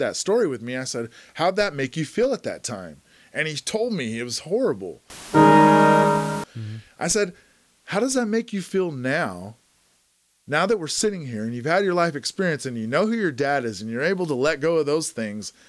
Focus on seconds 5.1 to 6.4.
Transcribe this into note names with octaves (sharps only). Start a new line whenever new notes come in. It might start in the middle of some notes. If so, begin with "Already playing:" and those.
D#3 G3 G#3 C#4 D#4 A#4 A#5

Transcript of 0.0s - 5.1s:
that story with me. I said, How'd that make you feel at that time? And he told me it was horrible.